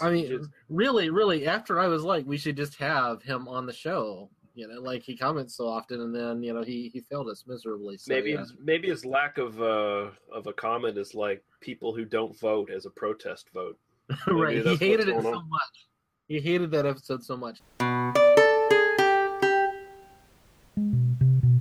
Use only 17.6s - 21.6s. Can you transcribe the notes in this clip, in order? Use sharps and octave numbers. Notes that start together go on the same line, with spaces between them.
B2
D5
A4
G#4
G4
G4
G#3
B2
C3
B2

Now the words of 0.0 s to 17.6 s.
I mean, just- really, really, after I was like, we should just have him on the show. You know, like he comments so often, and then you know he he failed us miserably. So, maybe yeah. his, maybe his lack of uh, of a comment is like people who don't vote as a protest vote. right. He hated it so on. much. He hated that episode so much.